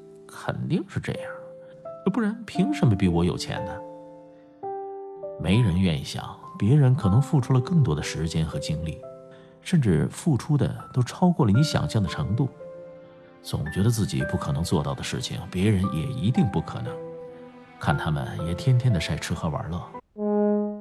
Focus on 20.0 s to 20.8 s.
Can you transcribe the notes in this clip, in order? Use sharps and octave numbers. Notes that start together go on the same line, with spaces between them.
G#3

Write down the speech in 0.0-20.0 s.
肯定是这样，不然凭什么比我有钱呢？没人愿意想别人可能付出了更多的时间和精力，甚至付出的都超过了你想象的程度，总觉得自己不可能做到的事情，别人也一定不可能。看他们也天天的晒吃喝玩乐，